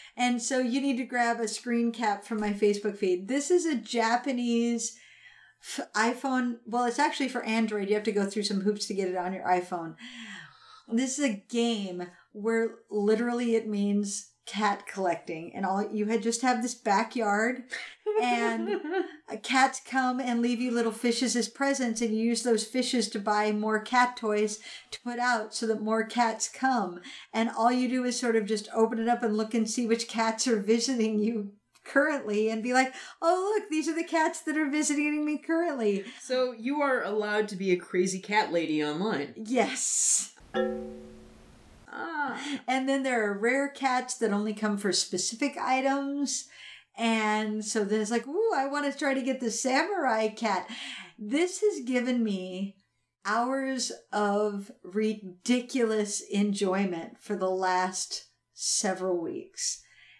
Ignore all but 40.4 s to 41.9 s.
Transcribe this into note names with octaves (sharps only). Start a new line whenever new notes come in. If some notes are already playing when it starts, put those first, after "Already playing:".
A3 F#4 B4 C5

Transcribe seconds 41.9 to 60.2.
Ah. and then there are rare cats that only come for specific items. And so then it's like ooh i want to try to get the samurai cat. This has given me hours of ridiculous enjoyment for the last several weeks.